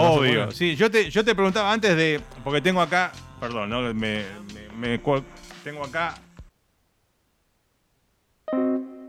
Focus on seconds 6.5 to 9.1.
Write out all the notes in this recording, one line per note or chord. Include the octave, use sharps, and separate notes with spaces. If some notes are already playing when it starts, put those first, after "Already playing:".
C4 F#4 D#5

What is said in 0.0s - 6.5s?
Obvio, sí. Yo te, yo te preguntaba antes de. Porque tengo acá. Perdón, ¿no? Me, me- me cu- tengo acá.